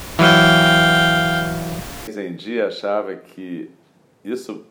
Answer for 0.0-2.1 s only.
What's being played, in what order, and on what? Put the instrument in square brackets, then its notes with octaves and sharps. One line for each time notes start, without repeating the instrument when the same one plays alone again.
[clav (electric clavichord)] E3 F#3 [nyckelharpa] F5 G5